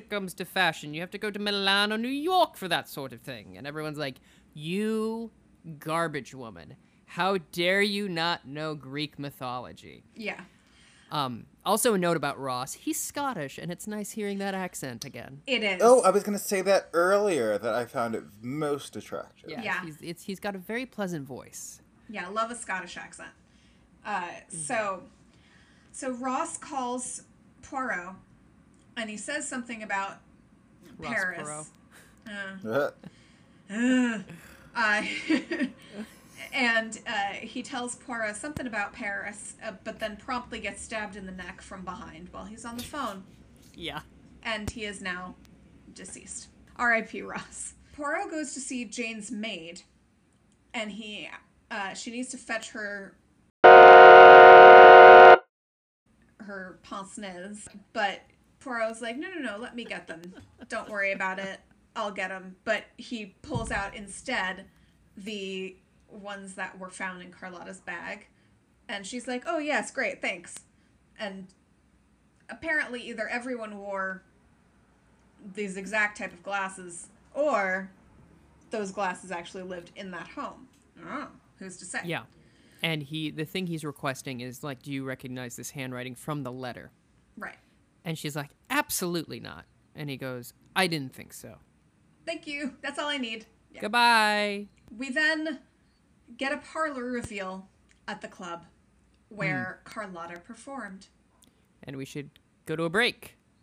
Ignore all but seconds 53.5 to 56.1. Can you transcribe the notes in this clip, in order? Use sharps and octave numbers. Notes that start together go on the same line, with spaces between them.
F#4 A#4 C5 D#5 F5 F#5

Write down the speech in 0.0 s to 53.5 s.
it comes to fashion. You have to go to Milan or New York for that sort of thing. And everyone's like, You garbage woman. How dare you not know Greek mythology? Yeah, Um, also, a note about Ross he's Scottish, and it's nice hearing that accent again. it is. Oh, I was gonna say that earlier that I found it most attractive. Yeah, Yeah. He's, it's, he's got a very pleasant voice. Yeah, I love a Scottish accent. Uh, so, so Ross calls Poirot, and he says something about Ross Paris. Perot. Uh, Uh, and uh, he tells Poirot something about Paris, uh, but then promptly gets stabbed in the neck from behind while he's on the phone, Yeah. and he is now deceased. R.I.P. Ross. Poirot goes to see Jane's maid, and he, uh, she needs to fetch her,